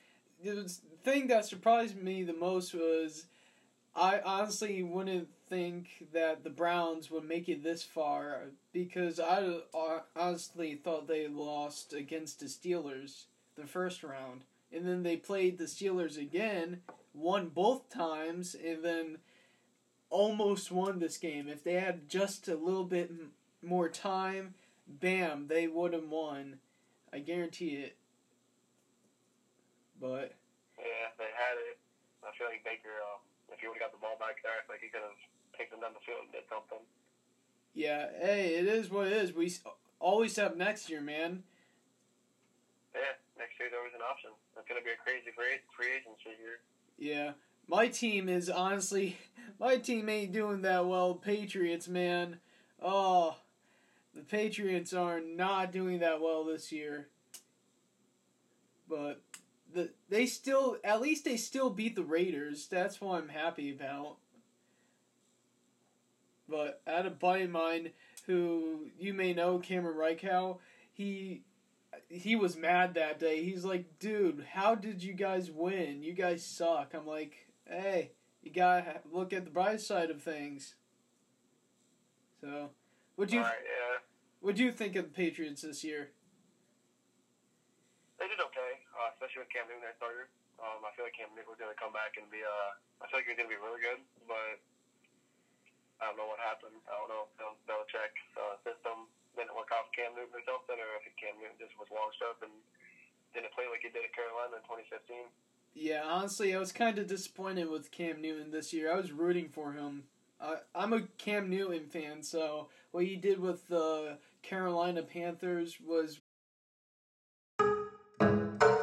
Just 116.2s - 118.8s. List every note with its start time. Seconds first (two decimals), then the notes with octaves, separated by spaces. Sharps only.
117.59 G#4
118.21 G#2 E3
118.61 A4 A#4 D5 F5 F#5 C6